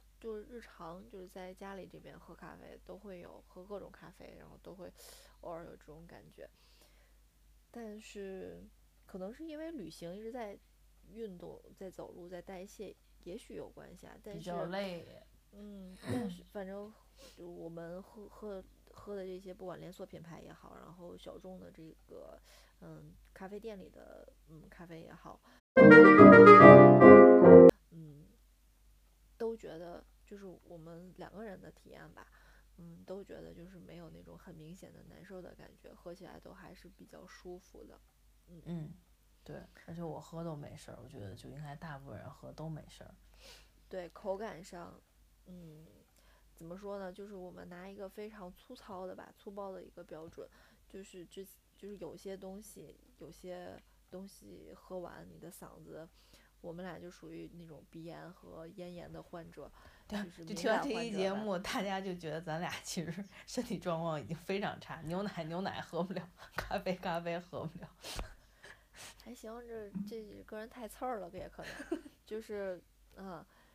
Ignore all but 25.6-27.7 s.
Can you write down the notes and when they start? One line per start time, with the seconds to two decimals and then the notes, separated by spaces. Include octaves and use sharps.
25.77 D#3 G3 A#3 C5
25.91 A#4
26.04 G4
26.18 A#2 G3 D4 G#4
26.32 A#4
26.46 G#4
26.59 C3 G3 D4 F4 G4 G#4
27.00 G#3 C4 F4 G4
27.42 F3 C4 G4 A#4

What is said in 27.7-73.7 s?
嗯，都觉得就是我们两个人的体验吧，嗯，都觉得就是没有那种很明显的难受的感觉，喝起来都还是比较舒服的。嗯嗯，对，而且我喝都没事儿，我觉得就应该大部分人喝都没事儿，对口感上，嗯，怎么说呢？就是我们拿一个非常粗糙的吧，粗暴的一个标准，就是之就是有些东西，有些东西喝完你的嗓子，我们俩就属于那种鼻炎和咽炎的患者，对就听完这期节目，大家就觉得咱俩其实 身体状况已经非常差，牛奶牛奶喝不了，咖啡咖啡喝不了。还行，这这个人太刺儿了，也可能 就是，嗯